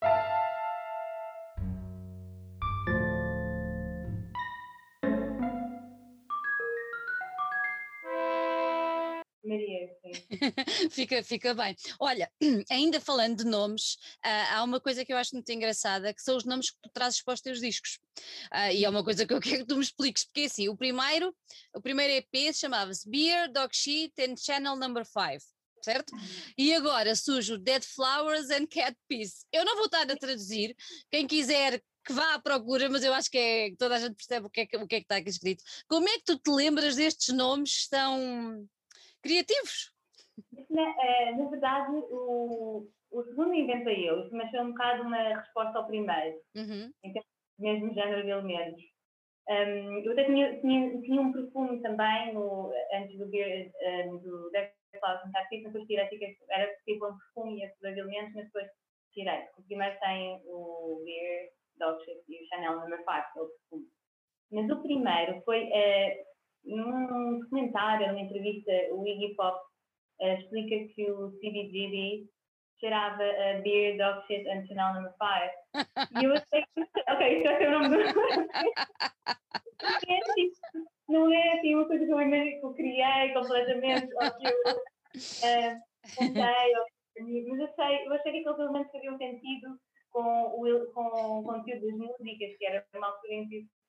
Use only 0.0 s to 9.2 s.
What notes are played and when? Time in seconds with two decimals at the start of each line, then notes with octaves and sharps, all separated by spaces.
0.02 E5 F5 A5
1.57 F#2
2.62 G2 D6
2.87 D1 D2 F3 A6
4.04 G#2 B3
4.35 B5 A#6
5.03 G1 A3 C#4 C5 A6 A#6
5.39 B3 F5
6.30 D6
6.44 G#6
6.60 A#4
6.77 A#6
6.93 F6
7.08 F#6
7.21 F#5
7.38 D6
7.52 G#6
7.64 C7
8.05 E4 C5